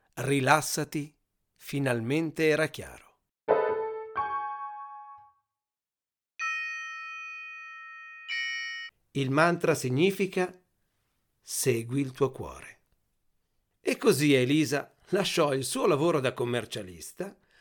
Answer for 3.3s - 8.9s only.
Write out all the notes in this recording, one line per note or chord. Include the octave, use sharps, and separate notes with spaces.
G#4 A4 B4 C5 D#5
A4
G#5 C#6 G6
E6 A#6 D#7
A#6 C#7 D7 F#7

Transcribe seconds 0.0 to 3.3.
rilassati. Finalmente era chiaro.